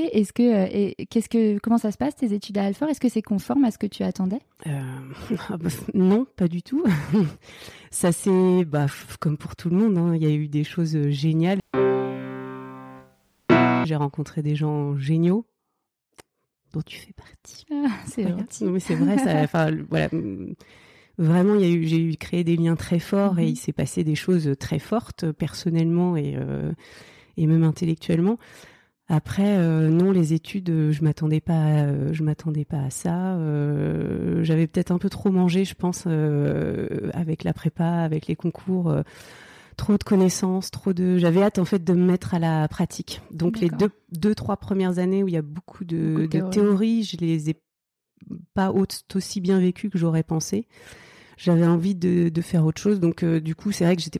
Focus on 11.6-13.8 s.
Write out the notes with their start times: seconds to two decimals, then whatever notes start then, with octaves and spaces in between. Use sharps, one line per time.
11.74 C3 G3
13.50 B2 F#3 E4 F#4